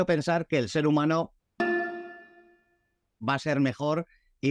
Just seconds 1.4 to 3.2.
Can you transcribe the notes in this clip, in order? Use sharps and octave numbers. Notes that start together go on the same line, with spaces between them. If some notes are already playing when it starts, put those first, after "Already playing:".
F4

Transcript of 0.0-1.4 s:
pensar que el ser humano